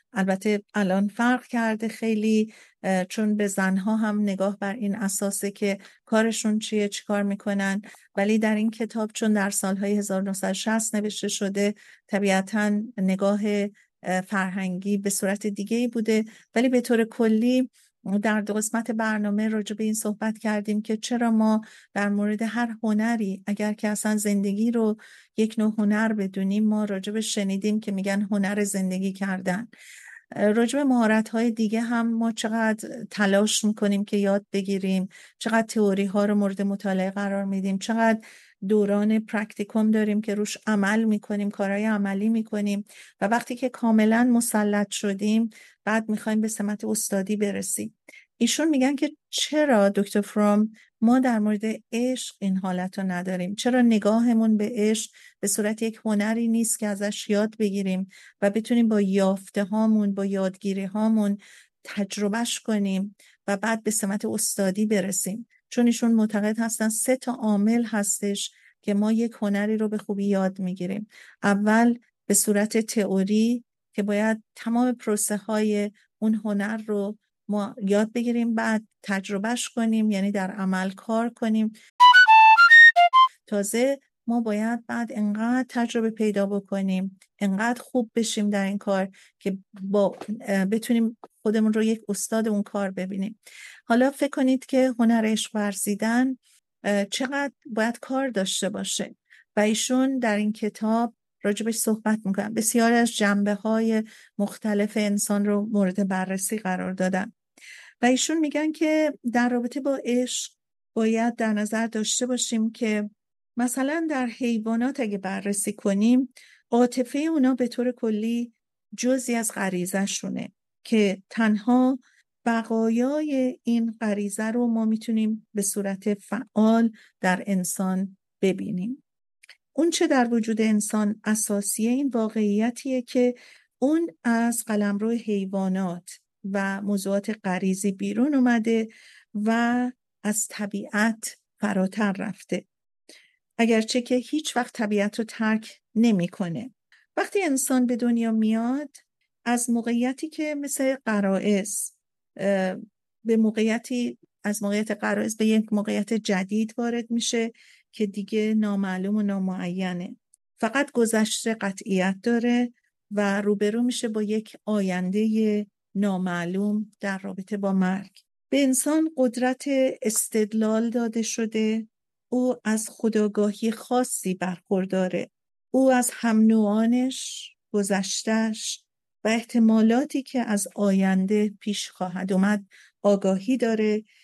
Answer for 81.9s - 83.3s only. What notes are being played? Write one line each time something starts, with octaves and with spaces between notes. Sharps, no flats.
B5
F#6
A5
F6
A#6
F5
C6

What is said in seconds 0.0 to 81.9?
البته الان فرق کرده خیلی چون به زنها هم نگاه بر این اساسه که کارشون چیه چی کار می‌کنن. ولی در این کتاب چون در سالهای 1960 نوشته شده طبیعتا نگاه فرهنگی به صورت دیگه ای بوده. ولی به طور کلی در دو قسمت برنامه راجع به این صحبت کردیم که چرا ما در مورد هر هنری اگر که اصلا زندگی رو یک نوع هنر بدونیم ما راجع به شنیدیم که میگن هنر زندگی کردن. راجب مهارت های دیگه هم ما چقدر تلاش می‌کنیم که یاد بگیریم چقدر تئوری ها رو مورد مطالعه قرار میدیم چقدر دوران پرکتیکوم داریم که روش عمل می‌کنیم کارهای عملی می‌کنیم و وقتی که کاملا مسلط شدیم بعد می‌خوایم به سمت استادی برسیم. ایشون میگن که چرا دکتر فرام ما در مورد عشق این حالت رو نداریم؟ چرا نگاهمون به عشق به صورت یک هنری نیست که ازش یاد بگیریم و بتونیم با یافته هامون با یادگیری هامون تجربهش کنیم و بعد به سمت استادی برسیم؟ چون ایشون معتقد هستن سه تا عامل هستش که ما یک هنری رو به خوبی یاد می‌گیریم. اول به صورت تئوری که باید تمام پروسه های اون هنر رو ما یاد بگیریم بعد تجربهش کنیم یعنی در عمل کار کنیم.